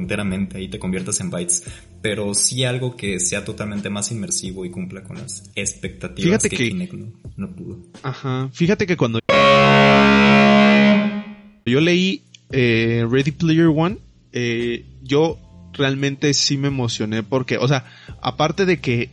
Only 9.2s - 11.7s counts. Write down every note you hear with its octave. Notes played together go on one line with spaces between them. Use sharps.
G#3 C#5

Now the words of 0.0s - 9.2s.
enteramente y te conviertas en bytes, pero sí algo que sea totalmente más inmersivo y cumpla con las expectativas Fíjate que, que- Kinect no, no pudo. Ajá. Fíjate que cuando